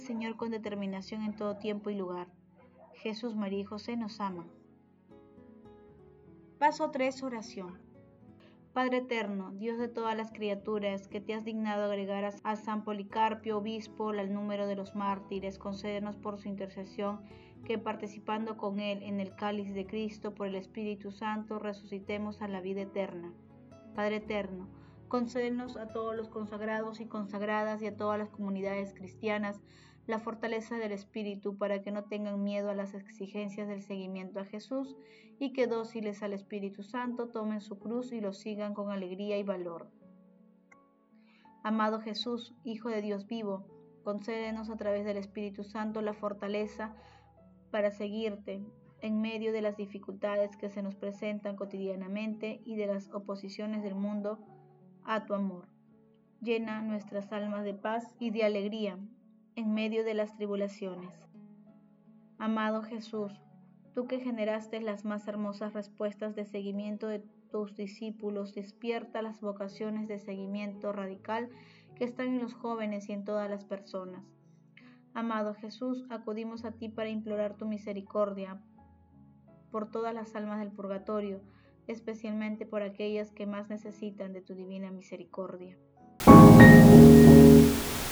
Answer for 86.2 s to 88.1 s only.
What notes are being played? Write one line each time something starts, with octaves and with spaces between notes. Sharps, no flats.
A#1 G#2 D#3 C#6
A#1 G#2 D#3 A#6
D#2 C#3
D#2 C#3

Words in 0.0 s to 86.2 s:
Señor con determinación en todo tiempo y lugar. Jesús, María y José nos aman. Paso 3. Oración. Padre eterno, Dios de todas las criaturas, que te has dignado agregar a San Policarpio, obispo, al número de los mártires, concédenos por su intercesión que participando con él en el cáliz de Cristo por el Espíritu Santo resucitemos a la vida eterna. Padre eterno, concédenos a todos los consagrados y consagradas y a todas las comunidades cristianas la fortaleza del Espíritu para que no tengan miedo a las exigencias del seguimiento a Jesús y que dóciles al Espíritu Santo tomen su cruz y lo sigan con alegría y valor. Amado Jesús, Hijo de Dios vivo, concédenos a través del Espíritu Santo la fortaleza para seguirte en medio de las dificultades que se nos presentan cotidianamente y de las oposiciones del mundo a tu amor. Llena nuestras almas de paz y de alegría en medio de las tribulaciones. Amado Jesús, tú que generaste las más hermosas respuestas de seguimiento de tus discípulos, despierta las vocaciones de seguimiento radical que están en los jóvenes y en todas las personas. Amado Jesús, acudimos a ti para implorar tu misericordia por todas las almas del purgatorio, especialmente por aquellas que más necesitan de tu divina misericordia.